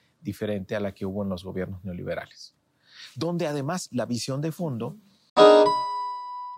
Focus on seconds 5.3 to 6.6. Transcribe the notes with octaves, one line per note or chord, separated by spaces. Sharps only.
B3 D4 D#4 G#4 A#4 B4
B5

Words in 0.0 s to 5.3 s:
diferente a la que hubo en los gobiernos neoliberales. Donde además la visión de fondo